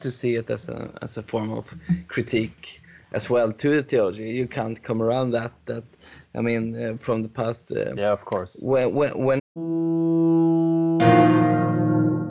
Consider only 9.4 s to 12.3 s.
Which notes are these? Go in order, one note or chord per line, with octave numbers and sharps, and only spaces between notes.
E3
F#2 A#2 D#3 F3 F4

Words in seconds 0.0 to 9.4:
to see it as a as a form of critique as well to the theology. You can't come around that. That I mean, uh, from the past. Uh, yeah, of course. When, when when